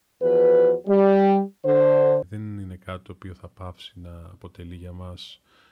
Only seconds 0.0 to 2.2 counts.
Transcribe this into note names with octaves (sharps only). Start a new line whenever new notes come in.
E2 F3 F#4 B4
G3
D3 C5